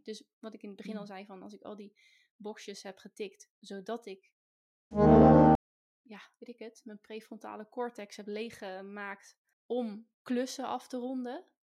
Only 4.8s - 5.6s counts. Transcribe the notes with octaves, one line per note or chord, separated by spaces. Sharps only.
D#2 D#3 G#3
A3
C4
D4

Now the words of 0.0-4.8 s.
Dus wat ik in het begin al zei, van als ik al die boxjes heb getikt, zodat ik,